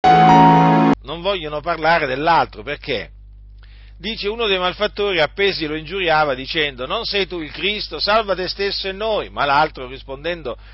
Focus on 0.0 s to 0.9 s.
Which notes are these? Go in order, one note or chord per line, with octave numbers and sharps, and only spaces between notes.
E3 A3 C#4 F4 G#4 F#5
A#5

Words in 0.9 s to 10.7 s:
non vogliono parlare dell'altro perché? Dice uno dei malfattori appesi lo ingiuriava dicendo non sei tu il Cristo, salva te stesso e noi, ma l'altro rispondendo